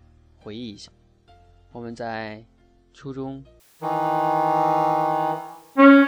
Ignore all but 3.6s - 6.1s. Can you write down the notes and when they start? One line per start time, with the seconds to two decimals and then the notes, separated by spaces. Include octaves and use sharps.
3.82 D#3 E3
5.78 C#4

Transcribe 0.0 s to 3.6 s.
回忆一下，我们在初中、